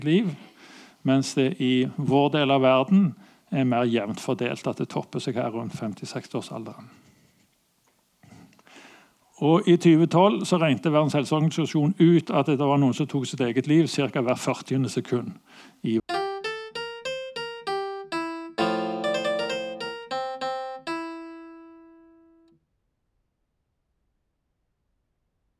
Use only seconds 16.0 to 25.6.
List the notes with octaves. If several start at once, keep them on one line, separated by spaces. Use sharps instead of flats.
F4
G4
A4
A#4
C5
A#4
G4
E4
A2 F3 F4
D5
C5
D5
A#4
C5
A#4
C4
C4
E4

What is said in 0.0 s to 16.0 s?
liv. Mens det i vår del av verden er mer jevnt fordelt, at det topper seg her rundt 50-60-årsalderen. Og I 2012 så regnet Verdens helseorganisasjon ut at det var noen som tok sitt eget liv ca. hver 40. sekund i